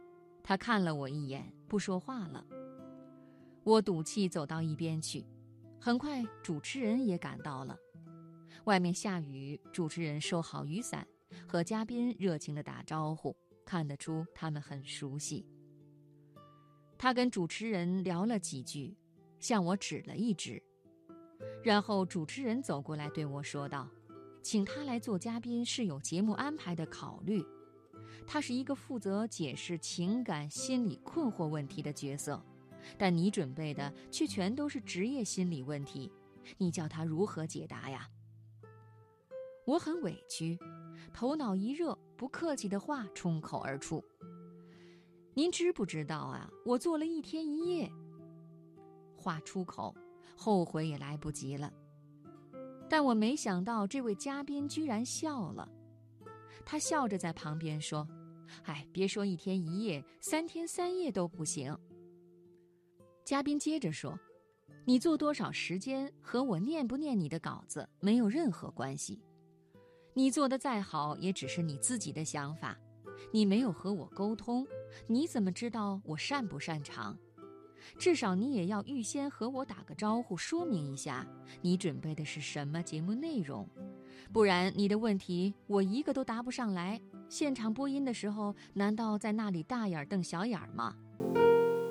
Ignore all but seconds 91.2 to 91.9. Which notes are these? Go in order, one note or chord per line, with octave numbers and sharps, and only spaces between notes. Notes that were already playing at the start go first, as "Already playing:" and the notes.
Already playing: C3 F3 A3 C4
A#4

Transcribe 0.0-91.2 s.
他看了我一眼，不说话了。我赌气走到一边去。很快，主持人也赶到了。外面下雨，主持人收好雨伞，和嘉宾热情地打招呼，看得出他们很熟悉。他跟主持人聊了几句，向我指了一指，然后主持人走过来对我说道。请他来做嘉宾是有节目安排的考虑，他是一个负责解释情感心理困惑问题的角色，但你准备的却全都是职业心理问题，你叫他如何解答呀？我很委屈，头脑一热，不客气的话冲口而出：“您知不知道啊？我做了一天一夜。”话出口，后悔也来不及了。但我没想到，这位嘉宾居然笑了。他笑着在旁边说：“哎，别说一天一夜，三天三夜都不行。”嘉宾接着说：“你做多少时间和我念不念你的稿子没有任何关系。你做的再好，也只是你自己的想法，你没有和我沟通，你怎么知道我擅不擅长？”至少你也要预先和我打个招呼，说明一下你准备的是什么节目内容，不然你的问题我一个都答不上来。现场播音的时候，难道在那里大眼瞪小眼吗？